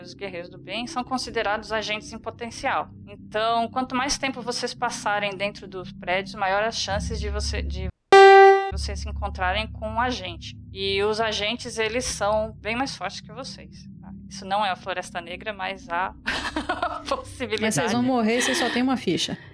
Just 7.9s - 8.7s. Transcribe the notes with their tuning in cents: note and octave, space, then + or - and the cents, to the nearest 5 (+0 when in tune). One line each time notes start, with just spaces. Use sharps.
G4 -10